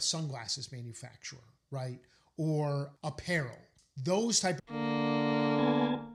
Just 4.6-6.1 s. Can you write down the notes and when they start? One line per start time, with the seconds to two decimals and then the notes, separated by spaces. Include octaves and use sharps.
4.72 D3 A#3
5.59 B3 G#5 A5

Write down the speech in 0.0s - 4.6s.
sunglasses manufacturer, right? Or apparel those type